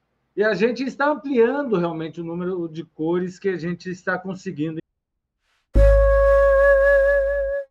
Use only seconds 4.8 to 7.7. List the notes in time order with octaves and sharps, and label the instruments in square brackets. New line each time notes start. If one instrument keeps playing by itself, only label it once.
[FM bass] G#1 [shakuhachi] C#5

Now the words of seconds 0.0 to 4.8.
E a gente está ampliando realmente o número de cores que a gente está conseguindo